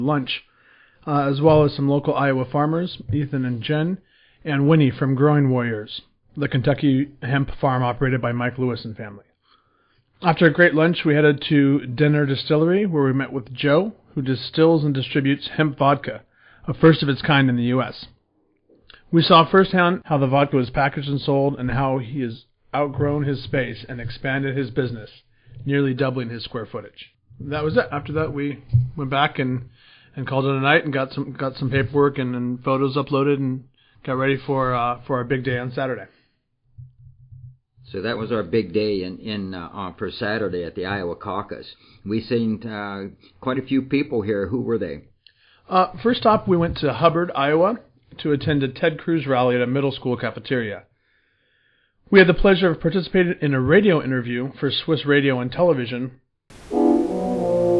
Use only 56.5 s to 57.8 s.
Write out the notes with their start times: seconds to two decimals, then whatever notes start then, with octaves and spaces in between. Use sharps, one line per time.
56.71 B3 D4 E4 F4 G#4
57.06 F#3 G3 B3
57.36 A#2 F3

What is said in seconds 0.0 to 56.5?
lunch, uh, as well as some local Iowa farmers, Ethan and Jen, and Winnie from Growing Warriors, the Kentucky hemp farm operated by Mike Lewis and family. After a great lunch, we headed to Dehner Distillery, where we met with Joe, who distills and distributes hemp vodka a first of its kind in the U.S. We saw firsthand how the vodka was packaged and sold and how he has outgrown his space and expanded his business, nearly doubling his square footage. That was it. After that, we went back and, and called it a night and got some got some paperwork and, and photos uploaded and got ready for uh, for our big day on Saturday. So that was our big day in, in uh, uh, for Saturday at the Iowa caucus. We seen uh, quite a few people here. Who were they? Uh, first stop, we went to Hubbard, Iowa, to attend a Ted Cruz rally at a middle school cafeteria. We had the pleasure of participating in a radio interview for Swiss Radio and Television,